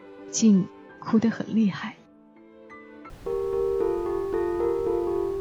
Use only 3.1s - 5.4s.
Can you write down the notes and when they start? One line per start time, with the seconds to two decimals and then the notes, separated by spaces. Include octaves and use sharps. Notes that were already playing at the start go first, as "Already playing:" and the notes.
3.26 G4 A#4
3.53 G4 A#4
3.80 F4 A4
4.06 G4
4.33 F4 A4
4.59 G4 A#4
4.86 F4 A4
5.07 G4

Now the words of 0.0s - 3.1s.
静哭得很厉害。